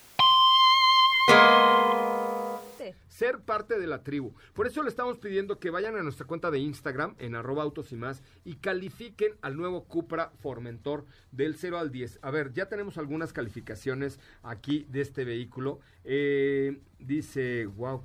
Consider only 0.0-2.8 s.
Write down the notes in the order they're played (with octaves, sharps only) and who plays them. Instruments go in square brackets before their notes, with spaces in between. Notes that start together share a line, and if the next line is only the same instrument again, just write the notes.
[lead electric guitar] C6
[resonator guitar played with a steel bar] G#3 A#3 B3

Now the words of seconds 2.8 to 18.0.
ser parte de la tribu. Por eso le estamos pidiendo que vayan a nuestra cuenta de Instagram, en arroba autos y más, y califiquen al nuevo Cupra Formentor del 0 al 10. A ver, ya tenemos algunas calificaciones aquí de este vehículo. Eh, dice, wow,